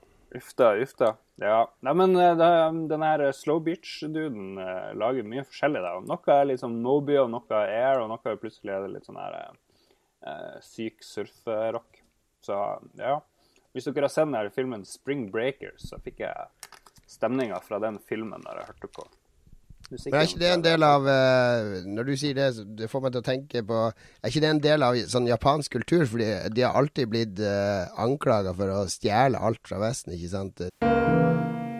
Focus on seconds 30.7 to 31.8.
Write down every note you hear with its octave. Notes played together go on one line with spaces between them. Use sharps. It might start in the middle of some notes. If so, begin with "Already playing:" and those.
C#2 A#3
C#3 E3